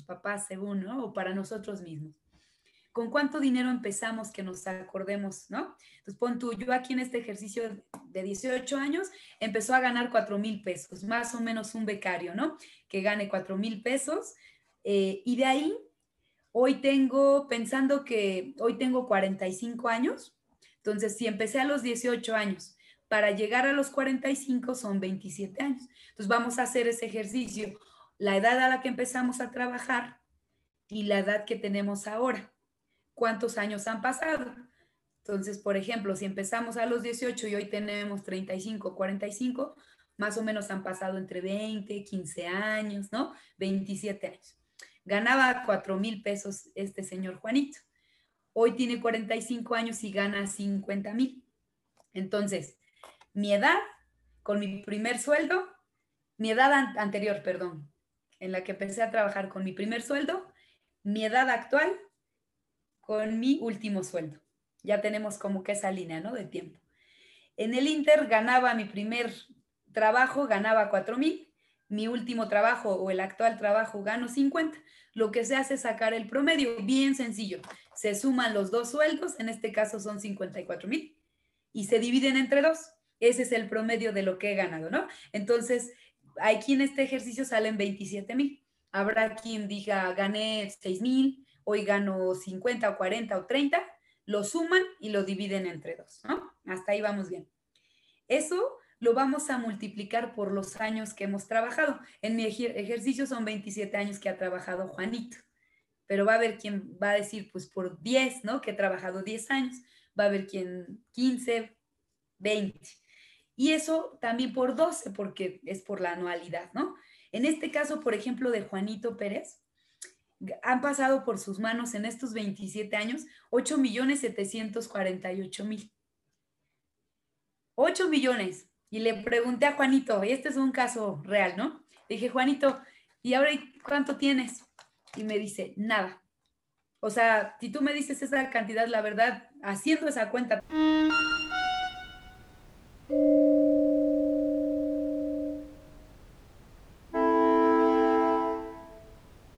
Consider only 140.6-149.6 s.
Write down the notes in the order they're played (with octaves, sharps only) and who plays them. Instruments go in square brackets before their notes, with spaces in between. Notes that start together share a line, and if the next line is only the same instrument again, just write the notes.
[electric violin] D#4
F6
F#5
[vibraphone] D4 C5 C#5 D#5
[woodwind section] A3 C4 E4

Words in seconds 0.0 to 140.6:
papás, según, ¿no? O para nosotros mismos. ¿Con cuánto dinero empezamos que nos acordemos, no? Entonces, pon tú, yo aquí en este ejercicio de 18 años empezó a ganar 4 mil pesos, más o menos un becario, ¿no? Que gane 4 mil pesos. Eh, y de ahí Hoy tengo, pensando que hoy tengo 45 años, entonces si empecé a los 18 años, para llegar a los 45 son 27 años. Entonces vamos a hacer ese ejercicio, la edad a la que empezamos a trabajar y la edad que tenemos ahora. ¿Cuántos años han pasado? Entonces, por ejemplo, si empezamos a los 18 y hoy tenemos 35, 45, más o menos han pasado entre 20, 15 años, ¿no? 27 años. Ganaba 4 mil pesos este señor Juanito. Hoy tiene 45 años y gana 50 mil. Entonces, mi edad con mi primer sueldo, mi edad anterior, perdón, en la que empecé a trabajar con mi primer sueldo, mi edad actual con mi último sueldo. Ya tenemos como que esa línea, ¿no? De tiempo. En el Inter ganaba mi primer trabajo, ganaba 4 mil mi último trabajo o el actual trabajo gano 50, lo que se hace es sacar el promedio, bien sencillo. Se suman los dos sueldos, en este caso son 54 mil, y se dividen entre dos. Ese es el promedio de lo que he ganado, ¿no? Entonces, aquí en este ejercicio salen 27 mil. Habrá quien diga, gané 6 mil, hoy gano 50 o 40 o 30, lo suman y lo dividen entre dos, ¿no? Hasta ahí vamos bien. Eso lo vamos a multiplicar por los años que hemos trabajado. En mi ejercicio son 27 años que ha trabajado Juanito, pero va a haber quien va a decir, pues por 10, ¿no? Que he trabajado 10 años. va a haber quien 15, 20. Y eso también por 12, porque es por la anualidad, ¿no? En este caso, por ejemplo, de Juanito Pérez, han pasado por sus manos en estos 27 años 8 millones 748 mil. 8 millones. Y le pregunté a Juanito, y este es un caso real, ¿no? dije, Juanito, ¿y ahora cuánto tienes? Y me dice, nada. O sea, si tú me dices esa cantidad, la verdad, haciendo esa cuenta